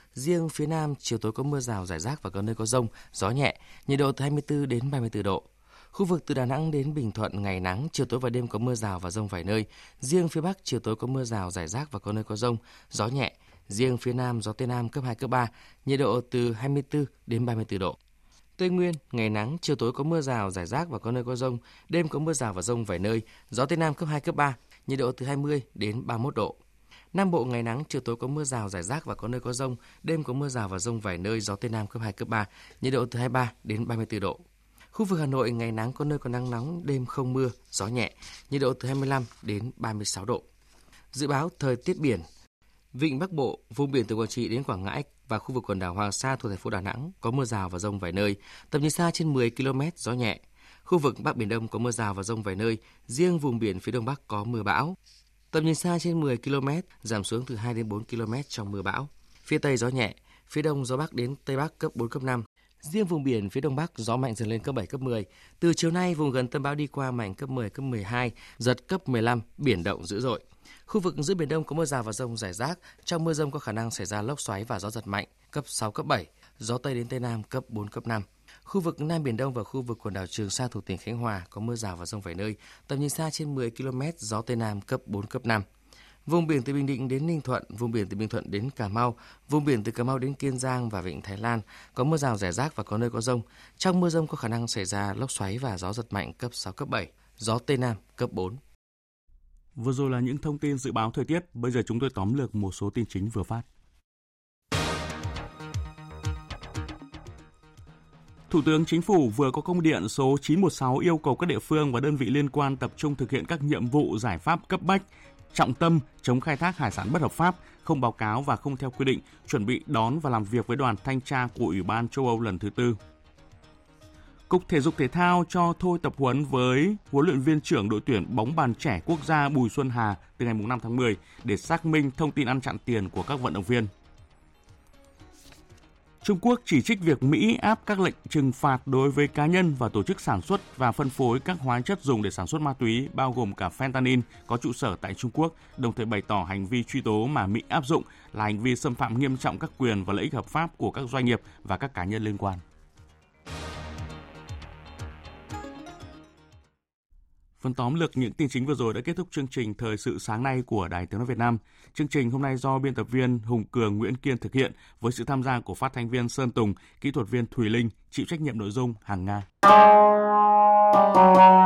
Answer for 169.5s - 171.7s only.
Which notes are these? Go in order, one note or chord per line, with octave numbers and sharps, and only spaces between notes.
G3
G#3
G3
F#3
F#3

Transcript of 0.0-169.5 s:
Riêng phía Nam chiều tối có mưa rào rải rác và có nơi có rông, gió nhẹ, nhiệt độ từ 24 đến 34 độ. Khu vực từ Đà Nẵng đến Bình Thuận ngày nắng, chiều tối và đêm có mưa rào và rông vài nơi. Riêng phía Bắc chiều tối có mưa rào rải rác và có nơi có rông, gió nhẹ. Riêng phía Nam gió Tây Nam cấp 2, cấp 3, nhiệt độ từ 24 đến 34 độ. Tây Nguyên, ngày nắng, chiều tối có mưa rào, rải rác và có nơi có rông. Đêm có mưa rào và rông vài nơi, gió Tây Nam cấp 2, cấp 3, nhiệt độ từ 20 đến 31 độ. Nam Bộ ngày nắng, chiều tối có mưa rào rải rác và có nơi có rông, đêm có mưa rào và rông vài nơi, gió Tây Nam cấp 2, cấp 3, nhiệt độ từ 23 đến 34 độ. Khu vực Hà Nội ngày nắng có nơi có nắng nóng, đêm không mưa, gió nhẹ, nhiệt độ từ 25 đến 36 độ. Dự báo thời tiết biển Vịnh Bắc Bộ, vùng biển từ Quảng Trị đến Quảng Ngãi và khu vực quần đảo Hoàng Sa thuộc thành phố Đà Nẵng có mưa rào và rông vài nơi, tầm nhìn xa trên 10 km, gió nhẹ. Khu vực Bắc Biển Đông có mưa rào và rông vài nơi, riêng vùng biển phía Đông Bắc có mưa bão. Tầm nhìn xa trên 10 km, giảm xuống từ 2 đến 4 km trong mưa bão. Phía Tây gió nhẹ, phía Đông gió Bắc đến Tây Bắc cấp 4, cấp 5. Riêng vùng biển phía Đông Bắc gió mạnh dần lên cấp 7, cấp 10. Từ chiều nay, vùng gần tâm bão đi qua mạnh cấp 10, cấp 12, giật cấp 15, biển động dữ dội. Khu vực giữa Biển Đông có mưa rào và rông rải rác. Trong mưa rông có khả năng xảy ra lốc xoáy và gió giật mạnh, cấp 6, cấp 7. Gió Tây đến Tây Nam cấp 4, cấp 5. Khu vực Nam Biển Đông và khu vực quần đảo Trường Sa thuộc tỉnh Khánh Hòa có mưa rào và rông vài nơi. Tầm nhìn xa trên 10 km, gió Tây Nam cấp 4, cấp 5. Vùng biển từ Bình Định đến Ninh Thuận, vùng biển từ Bình Thuận đến Cà Mau, vùng biển từ Cà Mau đến Kiên Giang và Vịnh Thái Lan có mưa rào rải rác và có nơi có rông. Trong mưa rông có khả năng xảy ra lốc xoáy và gió giật mạnh cấp 6, cấp 7, gió Tây Nam cấp 4. Vừa rồi là những thông tin dự báo thời tiết, bây giờ chúng tôi tóm lược một số tin chính vừa phát. Thủ tướng Chính phủ vừa có công điện số 916 yêu cầu các địa phương và đơn vị liên quan tập trung thực hiện các nhiệm vụ giải pháp cấp bách, trọng tâm chống khai thác hải sản bất hợp pháp, không báo cáo và không theo quy định, chuẩn bị đón và làm việc với đoàn thanh tra của Ủy ban châu Âu lần thứ tư. Cục Thể dục Thể thao cho thôi tập huấn với huấn luyện viên trưởng đội tuyển bóng bàn trẻ quốc gia Bùi Xuân Hà từ ngày 5 tháng 10 để xác minh thông tin ăn chặn tiền của các vận động viên. Trung Quốc chỉ trích việc Mỹ áp các lệnh trừng phạt đối với cá nhân và tổ chức sản xuất và phân phối các hóa chất dùng để sản xuất ma túy, bao gồm cả fentanyl, có trụ sở tại Trung Quốc, đồng thời bày tỏ hành vi truy tố mà Mỹ áp dụng là hành vi xâm phạm nghiêm trọng các quyền và lợi ích hợp pháp của các doanh nghiệp và các cá nhân liên quan. Phần tóm lược những tin chính vừa rồi đã kết thúc chương trình Thời sự sáng nay của Đài Tiếng Nói Việt Nam. Chương trình hôm nay do biên tập viên Hùng Cường, Nguyễn Kiên thực hiện với sự tham gia của phát thanh viên Sơn Tùng, kỹ thuật viên Thùy Linh, chịu trách nhiệm nội dung Hàng Nga.